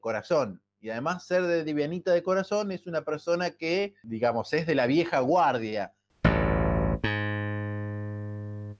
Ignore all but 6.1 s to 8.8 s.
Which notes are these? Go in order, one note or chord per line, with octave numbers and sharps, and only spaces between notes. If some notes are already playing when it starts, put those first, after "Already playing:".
A1 D2 G2
G#2